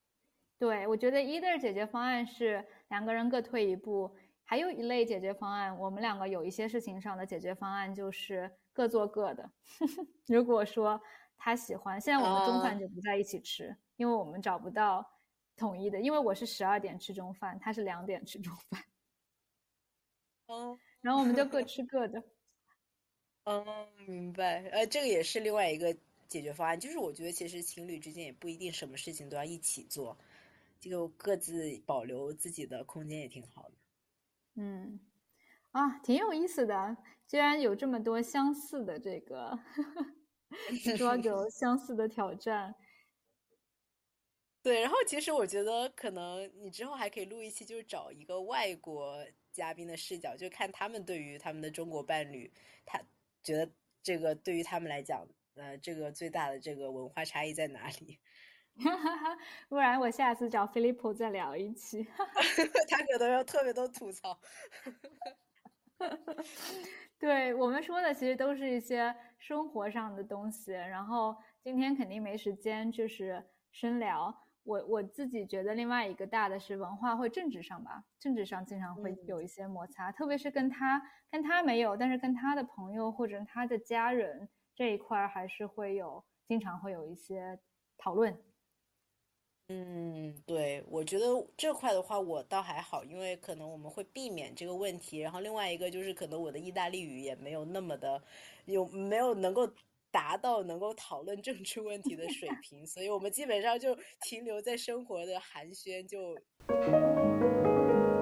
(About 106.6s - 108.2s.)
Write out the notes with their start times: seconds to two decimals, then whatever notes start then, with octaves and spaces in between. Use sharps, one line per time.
106.69 A#3 C#5
106.87 D#3
106.93 D#5
107.05 C#4
107.17 C#5
107.22 G#2
107.41 A#3 B4
107.58 D#3
107.65 G#4
107.76 C#4
107.88 A#4
107.94 G#2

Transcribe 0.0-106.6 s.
对，我觉得一的解决方案是两个人各退一步，还有一类解决方案，我们两个有一些事情上的解决方案就是各做各的。如果说他喜欢，现在我们中饭就不在一起吃。因为我们找不到统一的，因为我是十二点吃中饭，他是两点吃中饭，哦，然后我们就各吃各的。哦，明白。呃，这个也是另外一个解决方案，就是我觉得其实情侣之间也不一定什么事情都要一起做，这个各自保留自己的空间也挺好的。嗯，啊，挺有意思的，居然有这么多相似的这个 struggle，相似的挑战。对，然后其实我觉得可能你之后还可以录一期，就是找一个外国嘉宾的视角，就看他们对于他们的中国伴侣，他。觉得这个对于他们来讲，呃，这个最大的这个文化差异在哪里？不然我下次找 Philip 再聊一期，他可能要特别多吐槽。对我们说的其实都是一些生活上的东西，然后今天肯定没时间就是深聊。我我自己觉得另外一个大的是文化或政治上吧，政治上经常会有一些摩擦，特别是跟他跟他没有，但是跟他的朋友或者他的家人这一块还是会有，经常会有一些讨论。嗯，对，我觉得这块的话我倒还好，因为可能我们会避免这个问题。然后另外一个就是可能我的意大利语也没有那么的有没有能够。达到能够讨论政治问题的水平，所以我们基本上就停留在生活的寒暄就